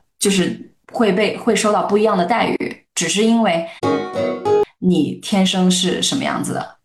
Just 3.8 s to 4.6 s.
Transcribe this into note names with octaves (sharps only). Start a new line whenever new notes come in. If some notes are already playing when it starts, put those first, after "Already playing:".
D#3 G#3 C#4 F#4
D#3 F#3 B3 E4
D#3 G#4